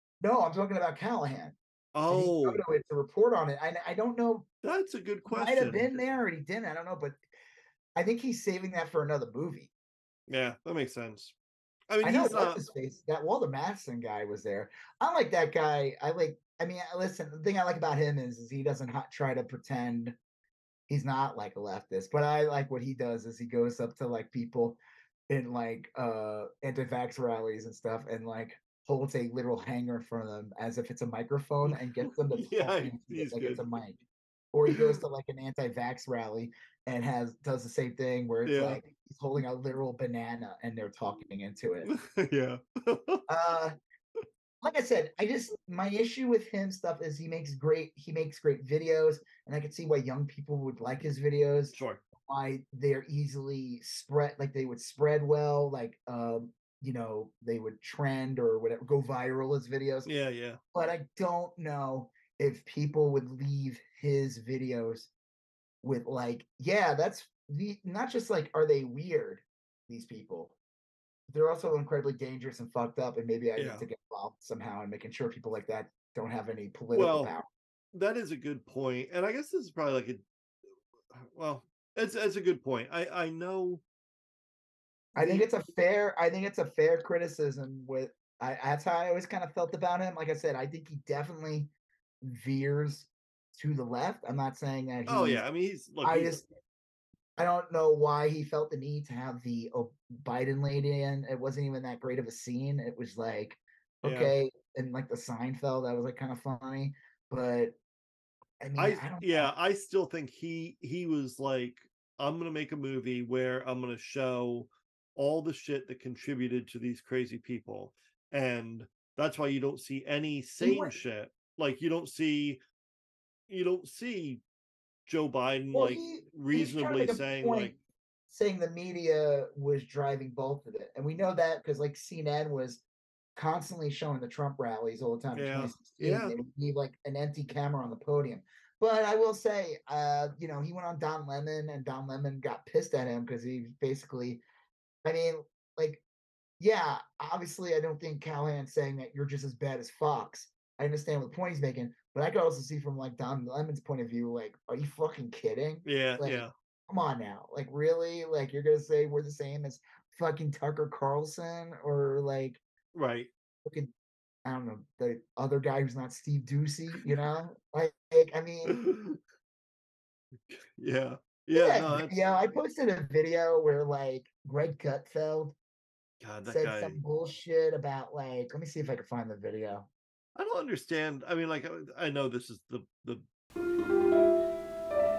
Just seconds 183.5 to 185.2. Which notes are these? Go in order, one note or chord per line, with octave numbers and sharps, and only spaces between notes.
F4
F4
G4
F4
E4
D5
E5